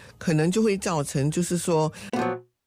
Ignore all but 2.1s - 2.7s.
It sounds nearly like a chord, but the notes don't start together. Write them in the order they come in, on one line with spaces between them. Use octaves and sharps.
B3 A#2 F3 F#3